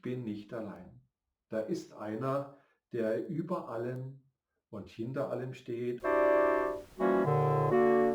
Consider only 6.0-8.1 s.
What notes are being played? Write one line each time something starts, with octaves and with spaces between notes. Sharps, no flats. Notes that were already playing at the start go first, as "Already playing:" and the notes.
D4 E4 F#4 G4 C5 D5
E3 F3 G3 A#3 C#4 F#4
D#2 A#2 D3
D3 A#3 F#4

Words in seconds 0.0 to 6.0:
bin nicht allein. Da ist einer, der über allem und hinter allem steht